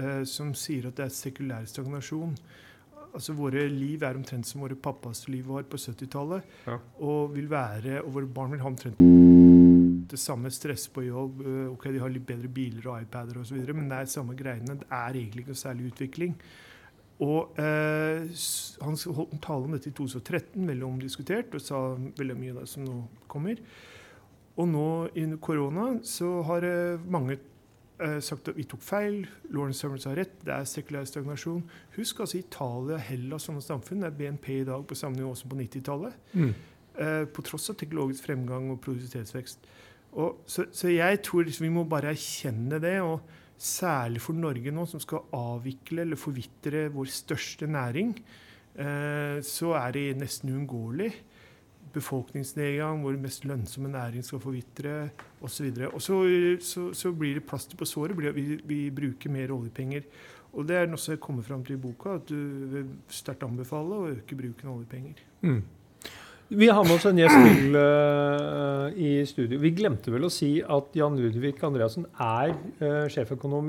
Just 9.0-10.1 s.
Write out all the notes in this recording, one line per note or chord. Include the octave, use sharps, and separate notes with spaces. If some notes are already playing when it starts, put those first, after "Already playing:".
Already playing: F2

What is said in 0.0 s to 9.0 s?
som sier at det er sekulær stagnasjon. Altså Våre liv er omtrent som våre pappas liv var på 70-tallet. Ja. Og vil være, og våre barn vil ha omtrent